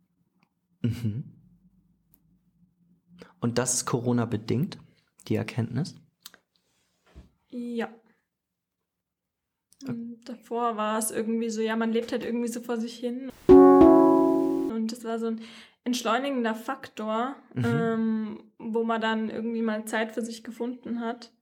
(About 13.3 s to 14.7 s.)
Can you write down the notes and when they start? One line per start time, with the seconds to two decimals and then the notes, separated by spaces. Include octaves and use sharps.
13.49 C#4 F#4
13.81 E4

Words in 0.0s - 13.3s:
Mhm. Und das ist Corona bedingt, die Erkenntnis? Ja. Und davor war es irgendwie so, ja, man lebt halt irgendwie so vor sich hin